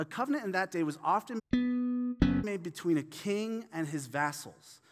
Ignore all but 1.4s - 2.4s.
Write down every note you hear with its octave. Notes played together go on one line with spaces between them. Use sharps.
B3
F#1 F#3 B3 C#4